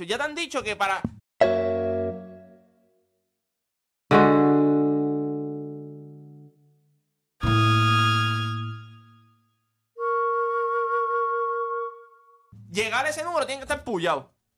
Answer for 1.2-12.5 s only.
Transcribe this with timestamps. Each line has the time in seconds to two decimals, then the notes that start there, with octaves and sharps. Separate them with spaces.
1.41 F#2 A#3 F#4 C5 C#5 E5
4.11 D3 G#3 F#4
7.43 A2 A#3 D#6 F6 G#6
9.98 A#4 C#6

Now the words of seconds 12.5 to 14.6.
llegar a ese número tienen que estar pullados.